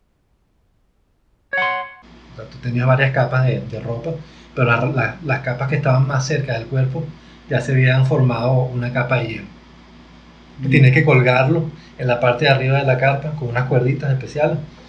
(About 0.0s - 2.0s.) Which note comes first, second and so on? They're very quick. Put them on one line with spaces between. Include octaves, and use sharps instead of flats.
C#5 F#5 C6